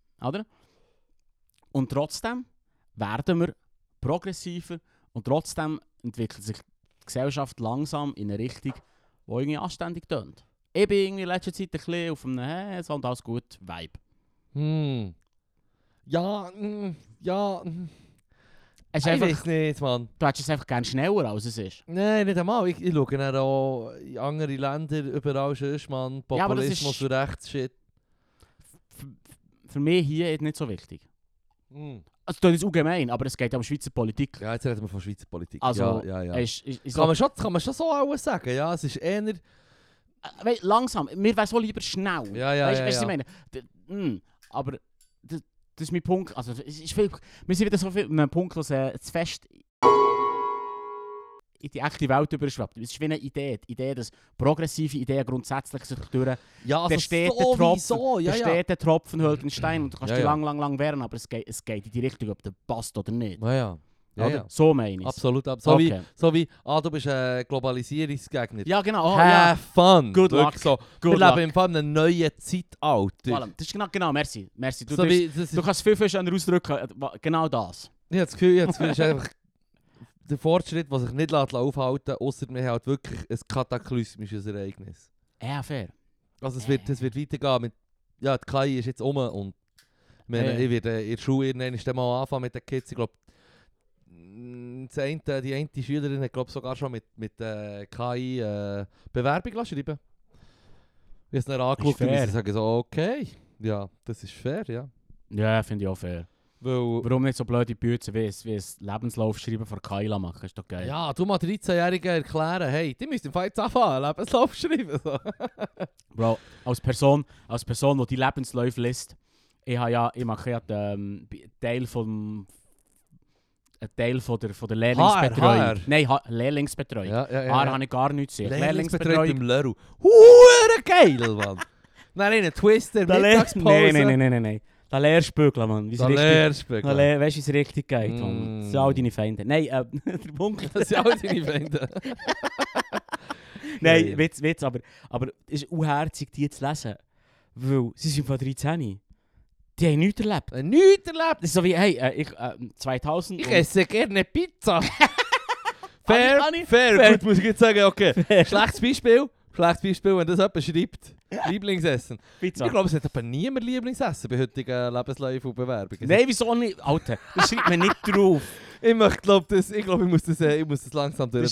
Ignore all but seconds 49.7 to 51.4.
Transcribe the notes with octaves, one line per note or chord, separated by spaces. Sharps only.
G#4 A#4 B5 C#6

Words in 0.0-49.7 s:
Oder? Und trotzdem werden wir progressiver und trotzdem entwickelt sich die Gesellschaft langsam in eine Richtung, die irgendwie anständig tönt. Ich bin irgendwie in letzter Zeit ein bisschen auf einem «Hä, so und alles gut» Vibe. Hm. Ja, mm, ja. mm. Es ist Ich einfach, weiß nicht, Mann. du hättest es einfach gerne schneller, als es ist. Nein, nicht einmal. Ich, ich schaue dann auch in andere Länder, überall sonst, Mann. Ja, aber das Populismus und Rechtsshit. F für mich hier ist nicht so wichtig. Hm. Also das ist allgemein, aber es geht um Schweizer Politik. Ja, jetzt reden wir von Schweizer Politik. Also, ja, ja, ja. Ist, ist, ist Kann, man schon, kann man schon so alles sagen, ja. Es ist eher... Äh, wei- langsam, mir wäre so lieber schnell. Ja, ja, weißt, ja, weißt, was ja. ich meine? Mm, aber das, das ist mein Punkt. Also, es ist viel, wir sind wieder so viel einem Punkt, was äh, zu fest